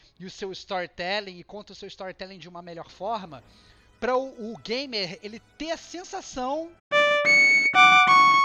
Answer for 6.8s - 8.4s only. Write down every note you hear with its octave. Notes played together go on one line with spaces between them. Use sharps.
D5
C#7
F#5 D6
C#6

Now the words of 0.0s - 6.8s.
e o seu storytelling e conta o seu storytelling de uma melhor forma para o, o, gamer ele ter a sensação